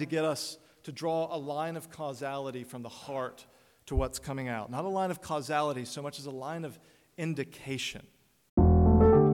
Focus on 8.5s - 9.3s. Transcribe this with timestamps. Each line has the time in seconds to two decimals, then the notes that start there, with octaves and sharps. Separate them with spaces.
8.57 E1
8.86 A3
9.01 A4
9.12 D3 G4